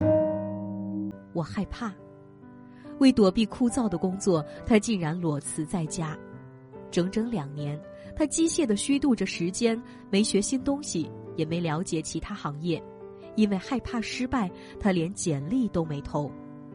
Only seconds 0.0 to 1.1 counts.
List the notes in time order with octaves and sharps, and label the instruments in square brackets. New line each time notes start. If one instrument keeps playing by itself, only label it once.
[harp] G#2 G3 [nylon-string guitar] D#4